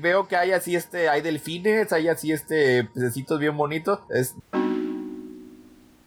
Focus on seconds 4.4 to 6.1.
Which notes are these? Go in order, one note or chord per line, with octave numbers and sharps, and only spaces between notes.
G3 B3 C4 D4 D#4 F#4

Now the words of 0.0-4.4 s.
veo que hay así, este, hay delfines, hay así, este, pececitos bien bonitos. Es